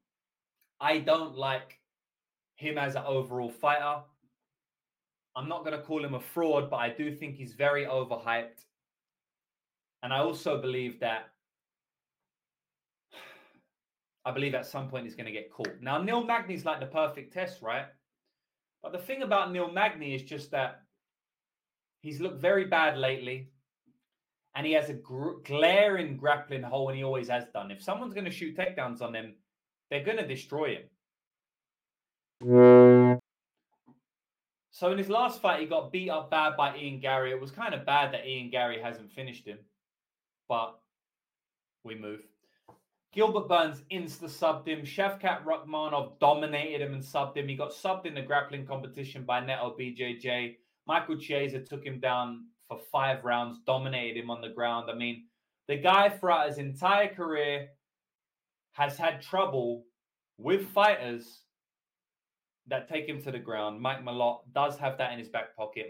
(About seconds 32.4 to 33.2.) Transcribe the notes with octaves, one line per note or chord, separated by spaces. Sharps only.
B2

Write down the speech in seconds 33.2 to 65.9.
So in his last fight, he got beat up bad by Ian Garry. It was kind of bad that Ian Garry hasn't finished him, but we move. Gilbert Burns insta subbed him. Shavkat Rakhmonov dominated him and subbed him. He got subbed in the grappling competition by Neto BJJ. Michael Chiesa took him down for five rounds, dominated him on the ground. I mean, the guy throughout his entire career has had trouble with fighters that take him to the ground. Mike Malott does have that in his back pocket.